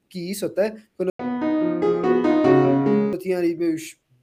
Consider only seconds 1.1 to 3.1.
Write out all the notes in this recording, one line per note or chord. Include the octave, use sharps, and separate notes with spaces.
B3
D#4
F3
F3 G#4
B3 F#4
D#4 F4
C#3 F#4
C#3
G#3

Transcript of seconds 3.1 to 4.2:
eu tinha ali meus